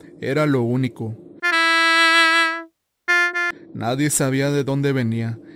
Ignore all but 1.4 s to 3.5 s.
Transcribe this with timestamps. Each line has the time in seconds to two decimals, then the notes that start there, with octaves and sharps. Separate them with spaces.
1.44 F4
1.52 E4
3.08 F4
3.35 F4